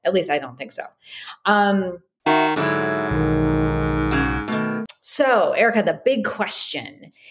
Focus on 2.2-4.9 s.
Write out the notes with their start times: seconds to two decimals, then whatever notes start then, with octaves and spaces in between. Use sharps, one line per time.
2.26 D#3 F#4 E5
2.56 G#2 D3 F#3 E4 E5
3.11 B1 D#3 E3
4.11 C#3 F#4
4.48 B2 D#3 A3